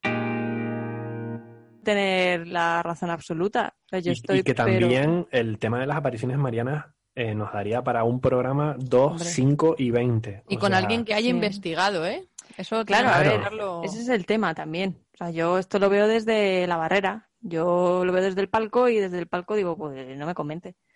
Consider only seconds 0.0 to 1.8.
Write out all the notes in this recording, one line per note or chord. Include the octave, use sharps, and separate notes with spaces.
A#2 G#3 D#4 G4